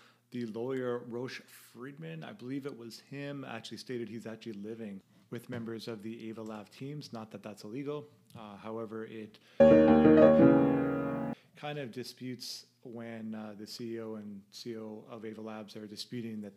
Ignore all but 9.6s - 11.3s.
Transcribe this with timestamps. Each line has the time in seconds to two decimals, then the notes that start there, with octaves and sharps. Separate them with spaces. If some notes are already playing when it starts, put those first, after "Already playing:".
Already playing: D#2 C#5
9.71 D#3
9.88 D#2
10.05 D#3
10.17 D#5
10.22 D#2 C#5
10.39 C#3 E3